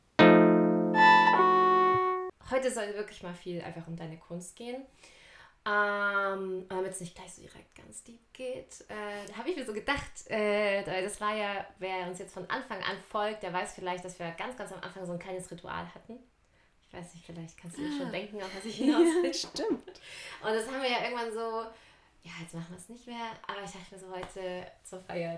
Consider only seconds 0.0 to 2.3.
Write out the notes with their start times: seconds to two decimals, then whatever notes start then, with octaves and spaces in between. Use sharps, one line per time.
0.19 F3 A3 D#4
0.96 A5 B5
1.36 F#4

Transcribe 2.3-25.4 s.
heute soll wirklich mal viel einfach um deine Kunst gehen. Ähm, damit es nicht gleich so direkt ganz deep geht, äh, habe ich mir so gedacht, äh, das war ja, wer uns jetzt von Anfang an folgt, der weiß vielleicht, dass wir ganz, ganz am Anfang so ein kleines Ritual hatten. Ich weiß nicht, vielleicht kannst du dir ah. schon denken, auf was ich hinaus will. Ja, stimmt. Und das haben wir ja irgendwann so, ja, jetzt machen wir es nicht mehr, aber ich dachte mir so heute zur Feier